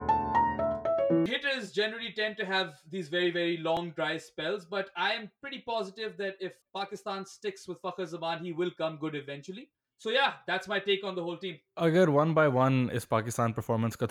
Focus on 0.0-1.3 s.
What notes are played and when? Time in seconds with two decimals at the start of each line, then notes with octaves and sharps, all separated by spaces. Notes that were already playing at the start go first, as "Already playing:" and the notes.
Already playing: E1 D2
0.09 A5
0.35 A#5
0.59 E5
0.85 E5
0.98 C#5
1.10 E3